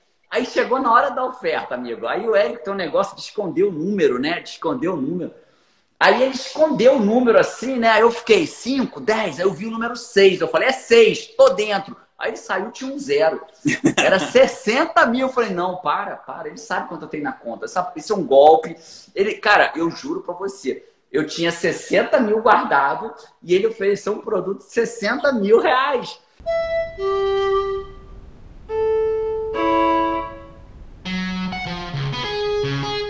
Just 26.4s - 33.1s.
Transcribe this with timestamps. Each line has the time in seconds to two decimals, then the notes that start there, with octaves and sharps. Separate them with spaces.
26.46 E5
26.98 G4
28.69 A4
29.54 E4 C#5
31.05 F#3
31.53 F#5
31.67 F3
31.93 C#2
32.12 B3
32.24 G#4
32.64 C#3
32.83 G#4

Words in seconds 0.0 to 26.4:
Aí chegou na hora da oferta, amigo. Aí o Eric tem um negócio de esconder o número, né? De esconder o número. Aí ele escondeu o número assim, né? Aí eu fiquei 5, 10, aí eu vi o número 6. Eu falei, é 6, tô dentro. Aí ele saiu, tinha um zero. Era 60 mil. Eu falei, não, para, para. Ele sabe quanto eu tenho na conta. Isso é um golpe. Ele, cara, eu juro pra você. Eu tinha 60 mil guardado e ele ofereceu um produto de 60 mil reais.